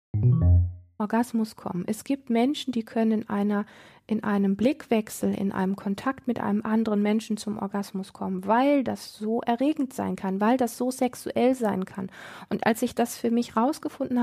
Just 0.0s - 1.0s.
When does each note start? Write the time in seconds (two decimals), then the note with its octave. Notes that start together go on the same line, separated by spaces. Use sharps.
0.14 G#2
0.23 B2
0.32 E3
0.42 F2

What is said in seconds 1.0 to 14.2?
Orgasmus kommen. Es gibt Menschen, die können in einer, in einem Blickwechsel, in einem Kontakt mit einem anderen Menschen zum Orgasmus kommen, weil das so erregend sein kann, weil das so sexuell sein kann. Und als ich das für mich rausgefunden